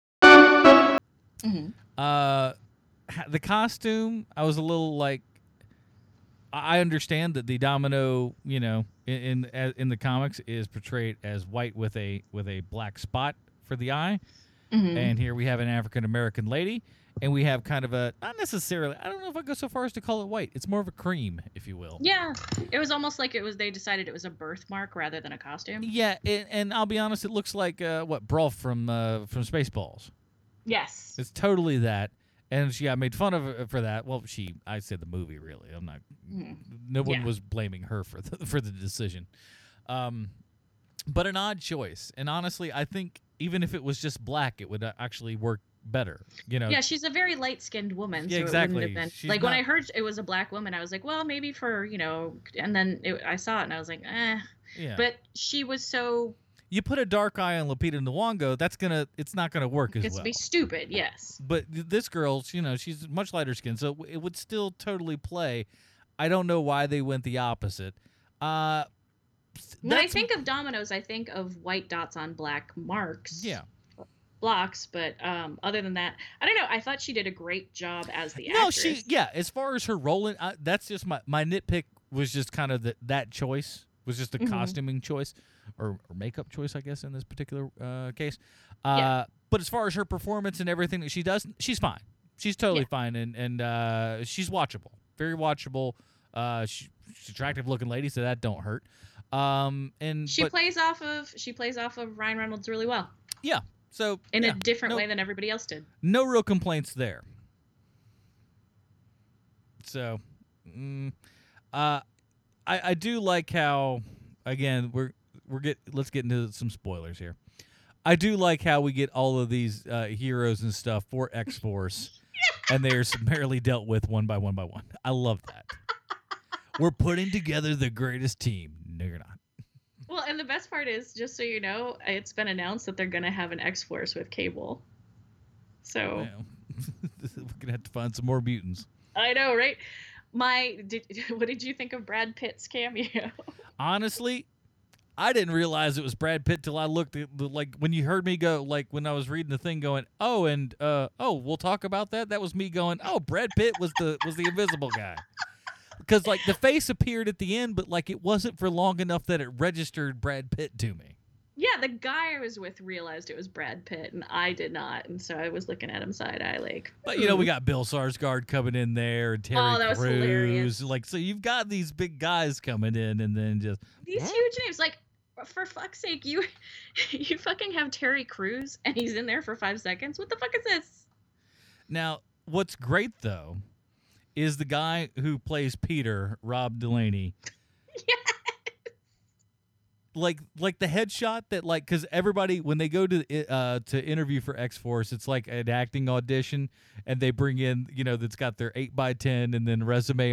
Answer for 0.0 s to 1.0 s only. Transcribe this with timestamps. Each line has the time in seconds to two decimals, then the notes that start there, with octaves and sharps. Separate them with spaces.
0.22 D4 F#4
0.64 C#4 E4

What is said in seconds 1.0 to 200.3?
Mm-hmm. Uh, the costume, I was a little like. I understand that the Domino, you know, in in, in the comics is portrayed as white with a with a black spot for the eye, Mhm. and here we have an African American lady, and we have kind of a not necessarily. I don't know if I go so far as to call it white. It's more of a cream, if you will. Yeah, it was almost like it was. They decided it was a birthmark rather than a costume. Yeah, and, and I'll be honest, it looks like uh, what Brolf from uh, from Spaceballs. Yes. It's totally that, and she got made fun of uh, for that. Well, she, I said the movie. Really, I'm not. Mhm. No one Yeah. was blaming her for the, for the decision, um, but an odd choice. And honestly, I think even if it was just black, it would uh, actually work better. You know. Yeah, she's a very light-skinned woman. Yeah, so exactly. It wouldn't have been, like when I heard it was a black woman, I was like, well, maybe for you know. And then it, I saw it and I was like, eh. Yeah. But she was so You put a dark eye on Lupita Nyong'o, that's gonna it's not gonna work as gets well. to be stupid. Yes. But this girl, you know, she's much lighter skin, so it would still totally play. I don't know why they went the opposite. Uh, When I think of dominoes, I think of white dots on black marks. yeah. Blocks, but um, other than that, I don't know. I thought she did a great job as the No, actress. she yeah. As far as her rolling, I, that's just my my nitpick was just kind of the, that choice was just a Mhm. costuming choice or, or makeup choice, I guess, in this particular uh, case. Uh, Yeah. But as far as her performance and everything that she does, she's fine. She's totally fine, and and uh, she's watchable, very watchable. Uh, she, she's attractive looking lady, so that don't hurt. Um, and She but- plays off of she plays off of Ryan Reynolds really well yeah. So in yeah, a different no- way than everybody else did. no real complaints there. So, mm, uh, I I do like how again we're we're get let's get into some spoilers here. I do like how we get all of these uh, heroes and stuff for X Force, and they are summarily dealt with one by one by one. I love that. We're putting together the greatest team. No, you're not. Well, and the best part is, just so you know, it's been announced that they're going to have an X Force with Cable. So we're gonna have to find some more mutants. I know, right? My, did, what did you think of Brad Pitt's cameo? honestly, I didn't realize it was Brad Pitt till I looked at the, like when you heard me go like when I was reading the thing going oh and uh oh we'll talk about that? That was me going oh Brad Pitt was the was the invisible guy. Because like the face appeared at the end but like it wasn't for long enough that it registered Brad Pitt to me yeah, the guy I was with realized it was Brad Pitt, and I did not, and so I was looking at him side eye like. but you know "Hmm." we got Bill Skarsgård coming in there and Terry Oh, that was Crews hilarious. like so you've got these big guys coming in and then just these huge names. Like, for fuck's sake, you you fucking have Terry Crews, and he's in there for five seconds. What the fuck is this? Now, what's great though is the guy who plays Peter, Rob Delaney. Like, like the headshot that like because everybody when they go to uh to interview for X Force, it's like an acting audition, and they bring in you know that's got their eight by ten and then resume